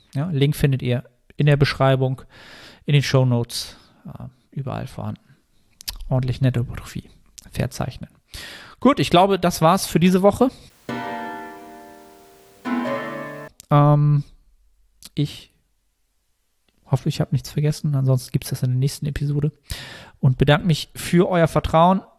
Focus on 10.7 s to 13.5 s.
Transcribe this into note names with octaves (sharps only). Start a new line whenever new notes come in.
G3 A#3 D4 D#4 B4 A5
G#3 A3 B3 C4 E4
D3 A3 C#5 D#5